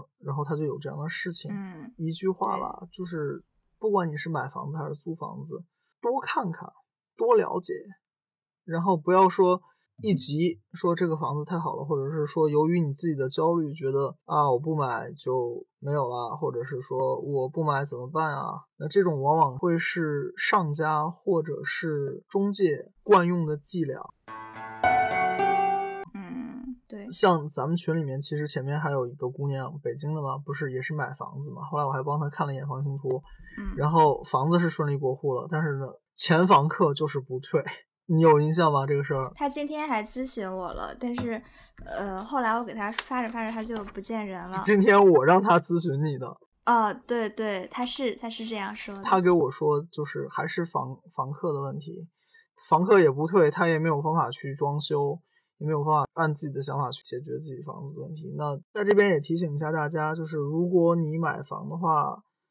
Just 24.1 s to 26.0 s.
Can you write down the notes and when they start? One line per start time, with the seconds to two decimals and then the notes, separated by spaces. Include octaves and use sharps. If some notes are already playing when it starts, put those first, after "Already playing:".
24.28 A2
24.56 A2
24.84 A3 F#5
25.11 F#3
25.39 G4